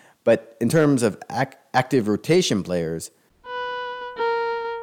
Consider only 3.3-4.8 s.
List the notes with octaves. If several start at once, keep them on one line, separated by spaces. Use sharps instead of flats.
B4
A#4